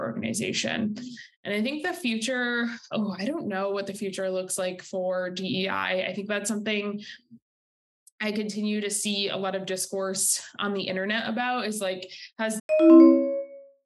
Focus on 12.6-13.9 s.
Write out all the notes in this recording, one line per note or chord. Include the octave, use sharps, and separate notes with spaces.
D#5
E4
C4
C#5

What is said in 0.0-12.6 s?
organization? And i think the future oh i don't know what the future looks like for dei i think that's something I continue to see a lot of discourse on the internet about is like, has